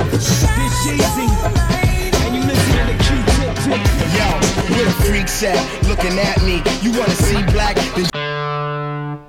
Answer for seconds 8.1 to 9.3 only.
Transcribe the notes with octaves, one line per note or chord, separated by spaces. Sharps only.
D3